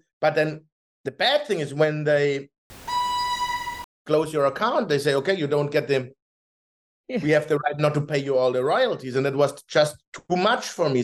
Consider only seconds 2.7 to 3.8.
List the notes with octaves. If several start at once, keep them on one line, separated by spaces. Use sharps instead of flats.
B5